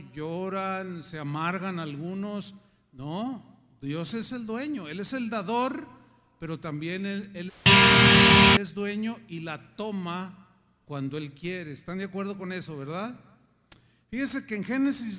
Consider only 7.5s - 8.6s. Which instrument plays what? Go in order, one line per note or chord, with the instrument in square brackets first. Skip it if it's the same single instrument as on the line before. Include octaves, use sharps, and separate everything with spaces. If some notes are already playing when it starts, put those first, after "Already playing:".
[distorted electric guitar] G3 A#3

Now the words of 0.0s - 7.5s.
lloran, se amargan algunos. No, Dios es el dueño, Él es el dador, pero también Él,